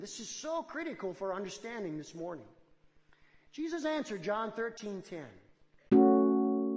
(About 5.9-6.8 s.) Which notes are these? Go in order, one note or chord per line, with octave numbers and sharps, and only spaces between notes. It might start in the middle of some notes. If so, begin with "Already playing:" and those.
A3 C#4 F#4